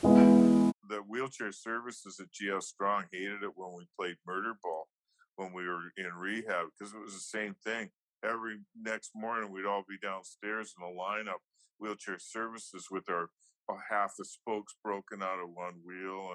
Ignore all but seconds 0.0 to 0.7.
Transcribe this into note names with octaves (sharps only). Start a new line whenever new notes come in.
E3 G#3 B3 E4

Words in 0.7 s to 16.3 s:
The wheelchair services at GF Strong hated it when we played murder ball when we were in rehab because it was the same thing. Every next morning, we'd all be downstairs in a lineup, wheelchair services with our uh, half the spokes broken out of one wheel.